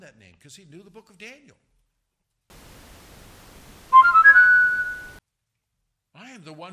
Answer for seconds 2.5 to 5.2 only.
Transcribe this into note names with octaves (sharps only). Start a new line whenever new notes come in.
C6
F6
E6
G#6
F#6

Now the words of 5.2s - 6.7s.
I am the one